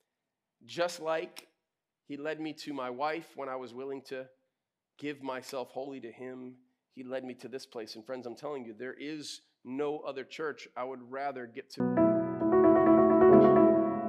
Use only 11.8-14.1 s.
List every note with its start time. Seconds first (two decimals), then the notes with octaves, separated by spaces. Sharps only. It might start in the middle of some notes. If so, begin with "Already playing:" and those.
Already playing: B2 F#3 B3
11.97 E4
12.41 E4
12.52 F#4
12.64 E4
12.75 F#4
12.86 E4
12.98 F#4
13.10 E4
13.21 F#4
13.29 C#3 G#3 B3 E4
13.44 F#4
13.56 E4